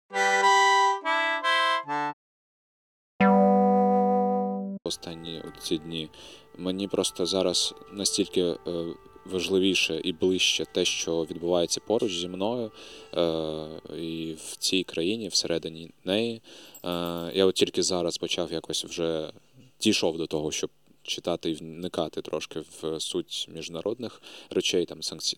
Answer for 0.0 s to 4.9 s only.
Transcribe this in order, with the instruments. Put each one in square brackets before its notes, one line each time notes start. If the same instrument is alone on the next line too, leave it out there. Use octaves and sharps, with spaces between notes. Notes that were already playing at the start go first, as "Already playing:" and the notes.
[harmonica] G3 G4 B4
G4 B5
D4 E4
E4 C5
D3 A5
[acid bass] G3 [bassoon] B3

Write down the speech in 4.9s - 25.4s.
останні ці дні. Мені просто зараз настільки е, важливіше і ближче те, що відбувається поруч зі мною е, і в цій країні, всередині неї. Е, я от тільки зараз почав якось вже дійшов до того, щоб читати і вникати трошки в суть міжнародних речей, там санкцій,